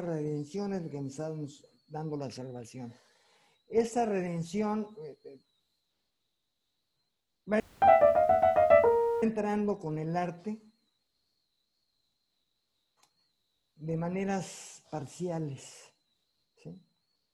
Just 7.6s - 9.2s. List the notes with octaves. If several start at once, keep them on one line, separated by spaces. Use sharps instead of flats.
G5
E5 F#5
D5 E5
D#5 F5
E5 F#5
E5 F#5
D#5 F5
D5 E5
A#4